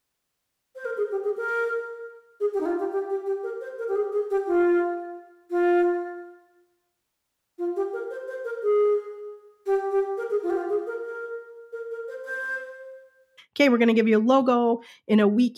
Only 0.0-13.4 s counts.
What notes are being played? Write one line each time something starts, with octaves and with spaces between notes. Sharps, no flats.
C5
A#4
G#4
G4
G#4
A#4
G#4
G4
D#4
F4
G4
G4
G4
G4
A#4
C5
A#4
G4
G#4
G#4
G4
F4
F4
F4
G4
A#4
C5
C5
A#4
G#4
G4
G4
A#4
G#4
F4
G4
F4
G#4
A#4
A#4
A#4
A#4
C5
C5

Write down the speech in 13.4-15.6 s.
okay, we're going to give you a logo in a week.